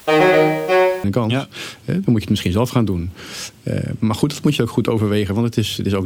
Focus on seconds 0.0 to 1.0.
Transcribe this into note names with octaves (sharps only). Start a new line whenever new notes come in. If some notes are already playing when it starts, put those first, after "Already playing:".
D#3
F#3
D#3
F#3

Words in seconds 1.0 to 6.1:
een kans? Ja. Eh, dan moet je het misschien zelf gaan doen. Uh, maar goed, dat moet je ook goed overwegen, want het is, het is ook